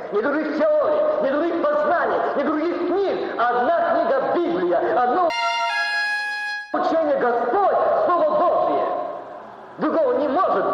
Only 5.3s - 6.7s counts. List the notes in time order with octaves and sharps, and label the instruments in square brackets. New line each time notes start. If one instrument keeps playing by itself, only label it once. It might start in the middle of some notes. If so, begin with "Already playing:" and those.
Already playing: [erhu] F5 [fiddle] A#5
[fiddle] G#5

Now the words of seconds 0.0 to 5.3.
не других теорий, не других познаний, не других книг. Одна книга Библия, одно